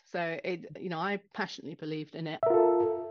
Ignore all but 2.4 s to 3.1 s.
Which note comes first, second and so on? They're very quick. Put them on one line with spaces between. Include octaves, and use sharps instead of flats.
E5 A#4 F4 A4